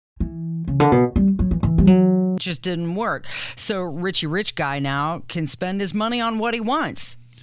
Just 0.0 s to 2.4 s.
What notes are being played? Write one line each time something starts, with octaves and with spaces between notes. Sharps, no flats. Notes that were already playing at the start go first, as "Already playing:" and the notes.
E3
C#3
D3
B2
G3
F#3
E3
E3
G3
F#3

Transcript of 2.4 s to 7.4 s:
just didn't work. So Richie Rich guy now can spend his money on what he wants.